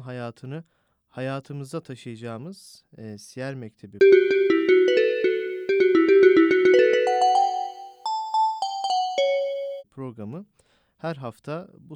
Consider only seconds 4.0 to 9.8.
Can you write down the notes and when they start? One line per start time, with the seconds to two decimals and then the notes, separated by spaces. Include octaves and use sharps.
4.01 G4
4.12 F#4
4.31 G4
4.50 E4
4.69 F#4
4.88 B4
4.97 A4
5.24 F#4
5.69 G4
5.80 F#4
5.95 E4
6.09 G4
6.23 F#4
6.37 E4
6.51 F#4
6.65 F#4
6.74 B4
6.79 A4
6.93 B4
7.07 F#5
7.21 F#5
7.35 G5
8.06 A5
8.34 A5
8.62 G5
8.84 G5
8.90 F#5
9.18 C#5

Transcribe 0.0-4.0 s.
hayatını hayatımıza taşıyacağımız e, Siyer Mektebi